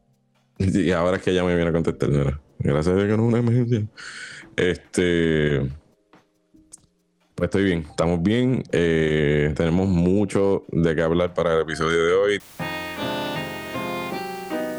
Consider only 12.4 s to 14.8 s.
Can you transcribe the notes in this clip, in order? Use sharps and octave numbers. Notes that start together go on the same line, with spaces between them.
F2 D#4
C3 F3 G#3 D4
F2 D#4
C3 F3 G#3 F4
F#3 G4
B3 D#4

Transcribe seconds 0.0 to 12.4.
Y ahora es que ella me viene a contestar. Mira. Gracias a Dios que no es una emergencia. Este. Estoy bien, estamos bien. Eh, tenemos mucho de qué hablar para el episodio de hoy.